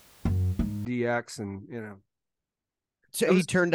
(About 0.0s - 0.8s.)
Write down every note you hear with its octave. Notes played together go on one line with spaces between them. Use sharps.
F#2
G#2